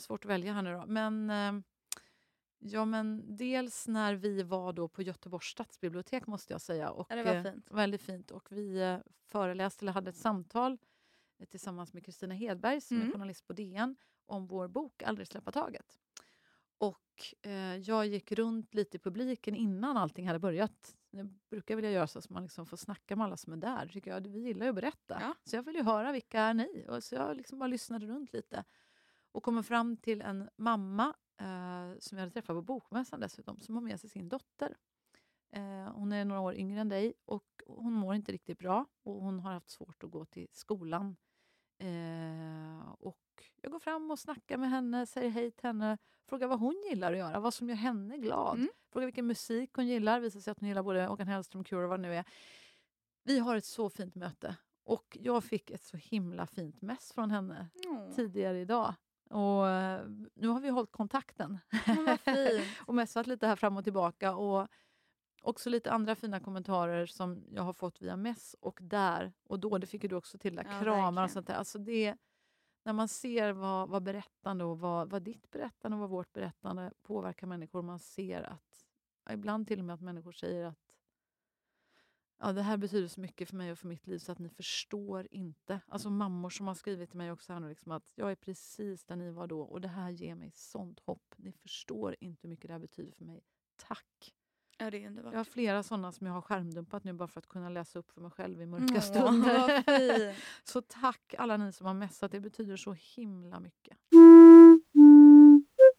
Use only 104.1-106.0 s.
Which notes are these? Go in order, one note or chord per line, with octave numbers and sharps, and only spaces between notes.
E4
D4
C5